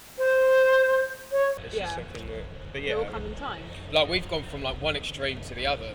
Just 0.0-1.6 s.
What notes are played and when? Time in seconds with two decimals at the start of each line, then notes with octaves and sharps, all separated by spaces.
0.18 C5
1.32 C#5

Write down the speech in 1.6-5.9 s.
It's just Yeah. something that. But They yeah, all I come in time. like we've gone from like one extreme to the other.